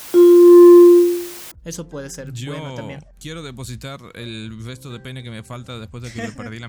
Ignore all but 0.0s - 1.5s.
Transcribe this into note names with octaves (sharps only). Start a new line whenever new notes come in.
F4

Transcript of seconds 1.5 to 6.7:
Eso puede ser bueno también. Quiero depositar el resto de pene que me falta después de que yo perdí la